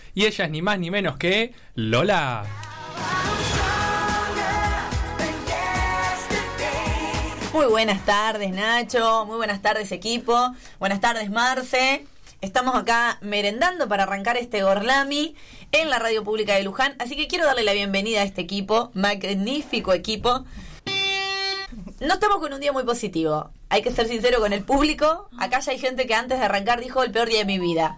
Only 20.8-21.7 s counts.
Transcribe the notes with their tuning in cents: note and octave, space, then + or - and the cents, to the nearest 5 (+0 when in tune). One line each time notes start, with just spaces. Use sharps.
G4 -15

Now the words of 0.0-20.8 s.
Y ella es ni más ni menos que Lola. Muy buenas tardes, Nacho. Muy buenas tardes, equipo. Buenas tardes, Marce. Estamos acá merendando para arrancar este Gorlami en la radio pública de Luján. Así que quiero darle la bienvenida a este equipo, magnífico equipo.